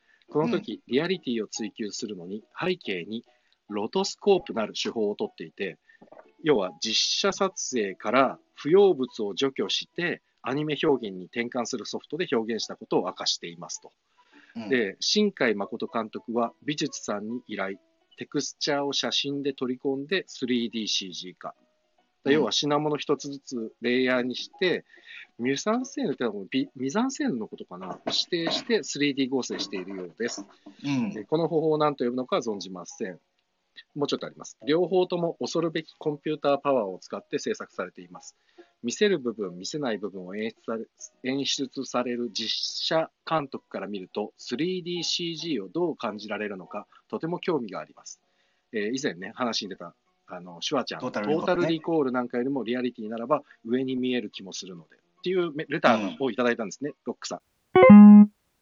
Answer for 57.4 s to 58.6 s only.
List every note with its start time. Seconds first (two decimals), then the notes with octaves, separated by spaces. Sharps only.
57.76 F#4
57.83 C5
57.90 G#3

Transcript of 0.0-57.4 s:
この時、リアリティを追求するのに、背景にロトスコープなる手法をとっていて、要は実写撮影から不要物を除去して、アニメ表現に転換するソフトで表現したことを明かしていますと。うん、で、新海誠監督は美術さんに依頼、テクスチャーを写真で取り込んで 3DCG 化。うん要は品物一つずつレイヤーにして、ミュサンセーヌってミザンセーヌのことかな指定して 3D 合成しているようです。うんでこの方法を何と呼ぶのかは存じません。もうちょっとあります。両方とも恐るべきコンピューターパワーを使って制作されています。見せる部分、見せない部分を演出され 演出される実写監督から見ると、3DCG をどう感じられるのか、とても興味があります。えー以前ね、話に出た、あの、シュワちゃん、トートタルリコールねータルリコールなんかよりもリアリティならば上に見える気もするので、っていうメレターをいただいたんですね、ロックさん。